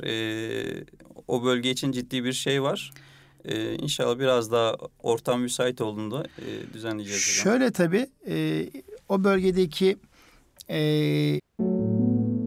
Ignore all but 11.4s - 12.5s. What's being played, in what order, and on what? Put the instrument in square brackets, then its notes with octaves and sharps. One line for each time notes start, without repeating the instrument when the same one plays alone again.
[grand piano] F#3 [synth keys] A3
[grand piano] A2
B3
B3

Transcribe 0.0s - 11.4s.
e, o bölge için ciddi bir şey var. E, inşallah biraz daha ortam müsait olduğunda e, düzenleyeceğiz. Şöyle tabii e, o bölgedeki e,